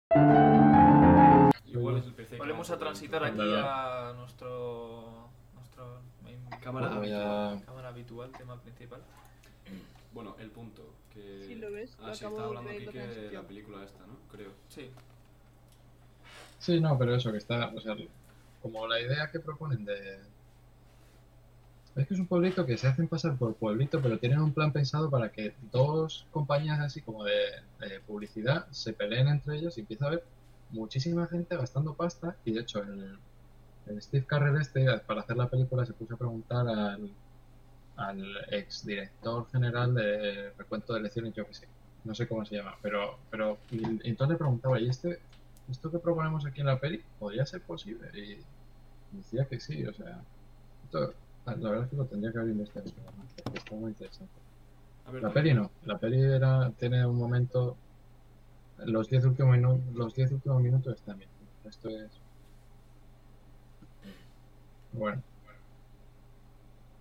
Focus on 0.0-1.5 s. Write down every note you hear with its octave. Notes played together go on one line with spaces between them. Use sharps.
E5
D3 F5
A3 F#5 G5
A3
D3 G5
F2 G#5
D3 A5
F2 A#5
D3 G#5
C#3 A5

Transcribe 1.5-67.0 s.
Igual es el PC. que Volvemos a transitar aquí a nuestro. nuestro main- Cámara Bueno, habitual. ya- cámara habitual, tema principal. Bueno, el punto. Que... Sí, lo ves, lo Ah, sí, de hablando aquí la que de la película esta, ¿no? Creo. Sí. Sí, no, pero eso, que está, o sea, como la idea que proponen de... Es que es un pueblito que se hacen pasar por pueblito, pero tienen un plan pensado para que dos compañías así como de, publicidad se peleen entre ellos y empieza a haber muchísima gente gastando pasta y de hecho el, el Steve Carrell este para hacer la película se puso a preguntar al, al ex director general de recuento de elecciones, yo que sé, no sé cómo se llama, pero, pero y entonces le preguntaba, ¿y este, esto que proponemos aquí en la peli podría ser posible? Y decía que sí, o sea, esto, la verdad es que lo tendría que haber investigado, porque está muy interesante. A ver, La peli no, la peli era, tiene un momento, los 10 últimos, los 10 últimos minutos están bien, esto es... Bueno.